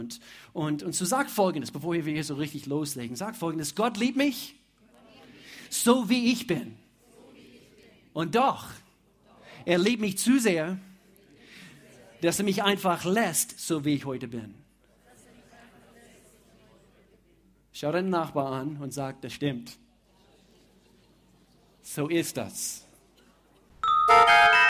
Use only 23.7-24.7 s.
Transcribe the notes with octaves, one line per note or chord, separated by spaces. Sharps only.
D#6 E6
A4 A#4 F5
F5 G#5 G6 C#7 G7
B5 A#6 E7